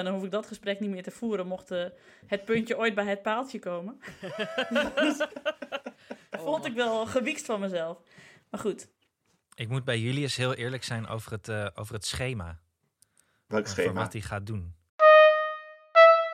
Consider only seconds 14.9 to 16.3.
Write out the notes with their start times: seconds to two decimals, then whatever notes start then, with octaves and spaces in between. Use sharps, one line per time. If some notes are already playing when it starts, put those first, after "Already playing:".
15.01 D#5
15.96 E5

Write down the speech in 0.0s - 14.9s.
dan hoef ik dat gesprek niet meer te voeren... mocht eh, het puntje ooit bij het paaltje komen. Dus, vond ik wel gewiekst van mezelf. Maar goed, Ik moet bij Julius heel eerlijk zijn over het, eh, over het schema. welk schema? wat hij gaat doen.